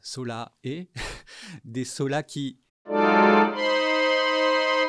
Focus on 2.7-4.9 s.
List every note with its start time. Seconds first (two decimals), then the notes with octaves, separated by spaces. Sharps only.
2.87 F#3 G#3 D#4 F4 A4 D5
3.54 D#4 C5 B5 C6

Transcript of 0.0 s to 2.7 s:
sola et des solas qui